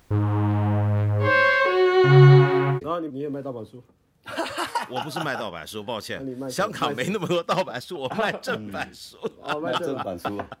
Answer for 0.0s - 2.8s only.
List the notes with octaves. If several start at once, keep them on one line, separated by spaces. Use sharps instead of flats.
G#2
C5 C#5
F#4
C#3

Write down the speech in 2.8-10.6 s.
所以你你也賣盜版書？我不是卖盗版书，抱歉。香港没那么多盗版书，我卖正版书。哦，卖正版书，